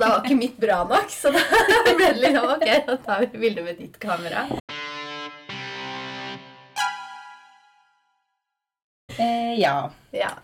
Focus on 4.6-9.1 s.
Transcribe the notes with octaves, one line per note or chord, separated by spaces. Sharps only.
D3
C3 G3
G5 G#5 B5 F6